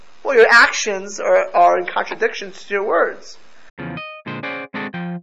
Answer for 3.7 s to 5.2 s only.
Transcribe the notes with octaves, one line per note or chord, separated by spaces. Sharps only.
E2 C#3 F3
D#5
A#2 D3 G#3 C5
C#4 G#4 C5 D5 F#5
G#3 C4 D4 F#4 G#4 A4
F3 G5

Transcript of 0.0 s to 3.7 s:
Well, your actions are, are in contradiction to your words.